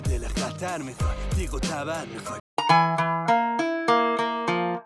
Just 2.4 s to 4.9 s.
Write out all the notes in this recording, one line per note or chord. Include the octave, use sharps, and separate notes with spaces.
A#5
E3 G#5
E3
A#3
E4
A#3
A#3
F3